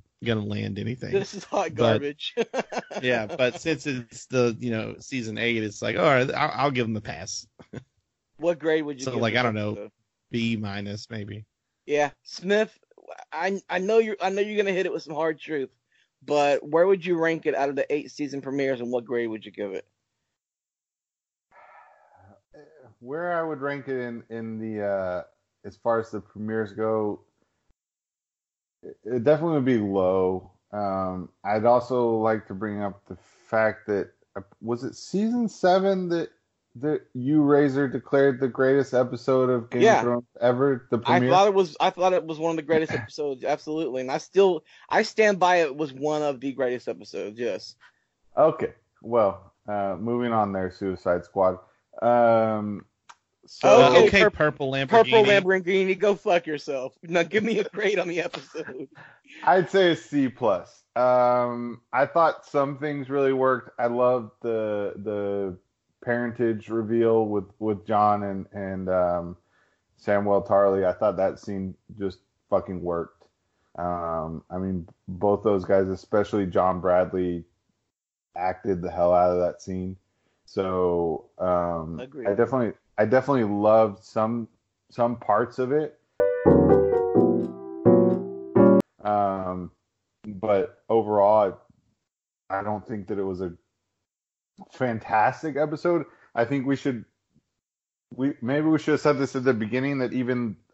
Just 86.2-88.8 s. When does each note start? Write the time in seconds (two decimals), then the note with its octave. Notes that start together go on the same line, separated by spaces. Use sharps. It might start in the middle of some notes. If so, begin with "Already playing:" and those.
Already playing: B4 D5
86.45 E2 D3 F#3 C#4 A#4 C#5
86.69 G4 B4
86.92 F#4 A#4
87.15 A#2 F#3 B3 E4 G4
87.85 A#2 F#3 B3
88.55 A#2 G3 C#4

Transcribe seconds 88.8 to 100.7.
Um, but overall, I don't think that it was a fantastic episode. I think we should we maybe we should have said this at the beginning that even